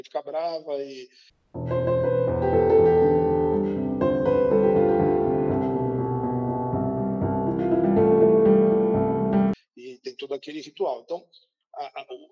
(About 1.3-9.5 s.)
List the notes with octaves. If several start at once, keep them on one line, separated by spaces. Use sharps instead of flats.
E1
C5
E1
C5
E1 B4
E2
G4
E2 A4
A4
E2
G4
D3
D3
G3
C3
D2 C5
D2 B4
G3 A4
G4
D2 F4
G4
D2
C3
C2
B2
B2
B2
B2
C2
G3
C2
E3 E4
F4
E3 E4
G3
C2 A3
E3 A3
G3
E3
C2
G3
G3